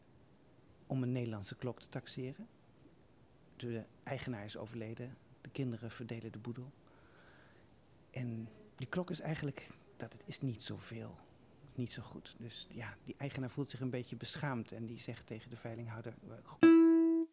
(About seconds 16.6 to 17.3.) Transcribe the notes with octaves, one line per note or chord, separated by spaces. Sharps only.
E4